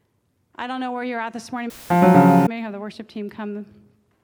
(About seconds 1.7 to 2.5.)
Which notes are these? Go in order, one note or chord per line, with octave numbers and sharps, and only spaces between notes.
F3
F#3
C#3 F3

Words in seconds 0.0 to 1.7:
I don't know where you're at this morning.